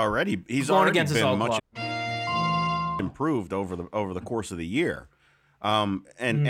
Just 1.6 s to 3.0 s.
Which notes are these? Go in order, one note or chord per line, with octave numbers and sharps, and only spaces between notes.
A#2 A#3 D#4 F5
D2 E3 C6